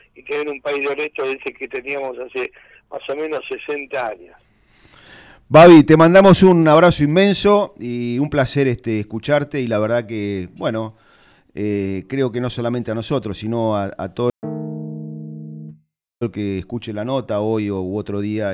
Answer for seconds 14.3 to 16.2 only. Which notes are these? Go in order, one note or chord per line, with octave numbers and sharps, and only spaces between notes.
D#3 A3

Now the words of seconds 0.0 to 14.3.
y tener un país de honestos ese que teníamos hace más o menos 60 años. Babi, te mandamos un abrazo inmenso y un placer este, escucharte y la verdad que, bueno, eh, creo que no solamente a nosotros, sino a, todo